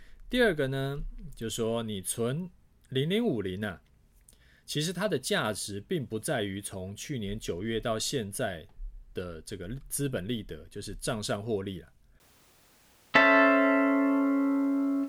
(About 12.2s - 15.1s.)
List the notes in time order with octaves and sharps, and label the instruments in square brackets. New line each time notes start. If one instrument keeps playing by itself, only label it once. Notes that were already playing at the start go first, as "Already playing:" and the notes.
[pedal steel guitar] C#4 A4 C5 E5 A5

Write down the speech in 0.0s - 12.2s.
第二个呢，就说你存零零五零啊，其实它的价值并不在于从去年九月到现在的这个资本利得，就是账上获利了，